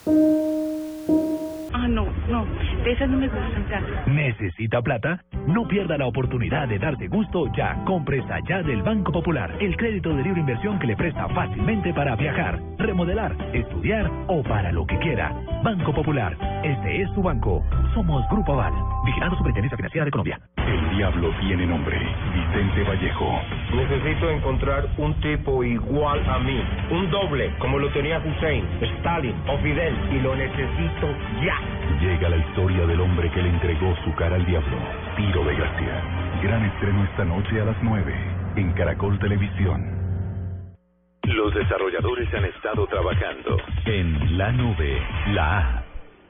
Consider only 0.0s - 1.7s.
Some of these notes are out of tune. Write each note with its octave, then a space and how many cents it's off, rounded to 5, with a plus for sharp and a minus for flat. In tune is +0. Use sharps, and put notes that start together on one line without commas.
D#4 -5
D#4 +20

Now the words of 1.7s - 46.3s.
Ah, no, no, de esas no me gustan tanto. ¿Necesita plata? No pierda la oportunidad de darse gusto ya con Presta Ya del Banco Popular, el crédito de libre inversión que le presta fácilmente para viajar, remodelar, estudiar o para lo que quiera. Banco Popular, este es su banco. Somos Grupo Aval, vigilando Superintendencia Financiera de Colombia. El diablo tiene nombre. Vicente Vallejo. Necesito encontrar un tipo igual a mí, un doble, como lo tenía Hussein, Stalin o Fidel, y lo necesito ya. Llega la historia del hombre que le entregó su cara al diablo. Tiro de Gracia. Gran estreno esta noche a las 9 en Caracol Televisión. Los desarrolladores han estado trabajando en la nube, la A.